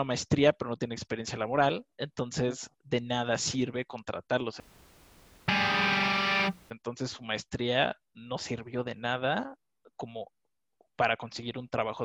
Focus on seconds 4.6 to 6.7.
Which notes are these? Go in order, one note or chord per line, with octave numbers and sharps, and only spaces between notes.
G3 G#4